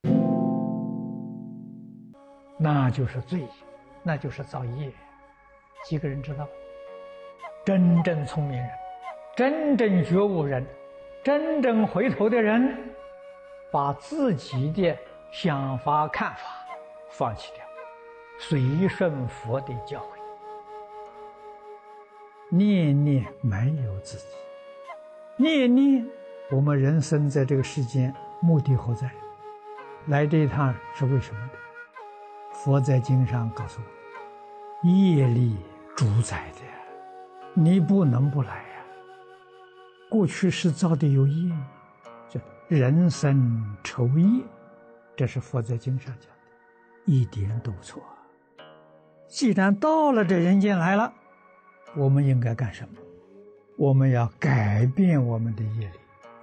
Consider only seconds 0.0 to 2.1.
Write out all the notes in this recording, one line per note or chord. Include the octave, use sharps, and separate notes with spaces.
B2 D#3 F3 A3 B3 C4